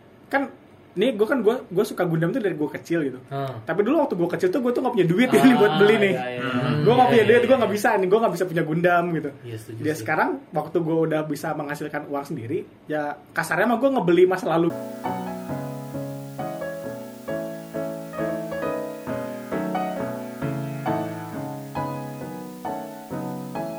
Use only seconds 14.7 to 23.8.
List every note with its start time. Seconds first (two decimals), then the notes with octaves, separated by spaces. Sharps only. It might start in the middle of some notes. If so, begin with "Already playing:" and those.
Already playing: B2 A3 C#4
15.04 B2 F#3 C#4 F#5 A5
15.26 E5 G#5
15.49 C#3 G#3 B3
15.94 C#3 G#3 C#4
16.38 E3 G#3 C#4 D#5 F#5
16.61 C#5 E5
16.84 B2 A3 C#4
17.28 E3 A3 C#4 C#5
17.74 E3 A3 C#4
18.13 D#5
18.18 E3 A3 D#4 C#5
18.29 C#5
18.52 C#5
18.62 D#3 A3 C#4 B4 D#5
19.07 B2 G#3 C#4
19.52 D#3 F#3 A3 C#4 C#5 E5
19.75 D#5 F#5
19.96 B2 A3 C#4
20.41 C#3 E3 A3 C#4
20.86 A2 E3 A3 D#4 F#5 A5
21.31 C#3 G#3 D#4
21.75 C#3 G#3 B3 D#4 G#5 B5
22.21 D#3 F#3 B3
22.65 D#3 A3 C#4 F#5 A5
23.10 C#3 F#3 B3 D#4
23.54 E3 A3 C#4 E5 G#5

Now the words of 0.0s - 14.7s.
Kan nih gue kan gue gue suka Gundam tuh dari gue kecil gitu. Ah. Tapi dulu waktu gue kecil tuh gue tuh gak punya duit ya Ah, buat beli nih. iya, iya, iya. gue gak punya Iya, duit, iya, gue gak bisa nih, gue gak bisa punya Gundam gitu. Setuju Dia sih. sekarang waktu gue udah bisa menghasilkan uang sendiri, ya kasarnya mah gue ngebeli masa lalu